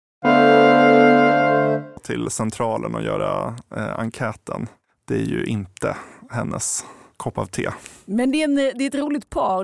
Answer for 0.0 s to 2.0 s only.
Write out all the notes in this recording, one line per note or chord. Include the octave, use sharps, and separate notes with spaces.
D3 A3 B3 C5 F5